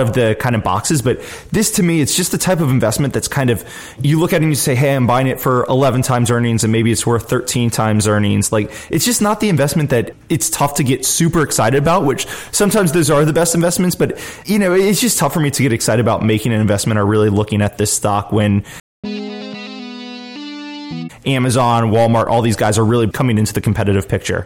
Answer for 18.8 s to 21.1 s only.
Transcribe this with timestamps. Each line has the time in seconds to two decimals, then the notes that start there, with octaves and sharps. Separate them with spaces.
19.04 G#3 B3
19.17 C4
19.29 B3
19.41 C4
19.54 B3
19.67 C4
19.79 B3
20.35 D4
20.91 E3 B3